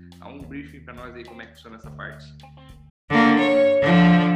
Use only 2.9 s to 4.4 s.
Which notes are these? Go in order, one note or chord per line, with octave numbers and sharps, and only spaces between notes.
D3 A#3
C#5
D3 F3